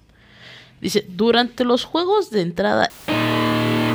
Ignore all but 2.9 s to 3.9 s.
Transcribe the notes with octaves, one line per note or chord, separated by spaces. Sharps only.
A#2 D#4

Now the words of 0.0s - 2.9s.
Dice, durante los juegos de entrada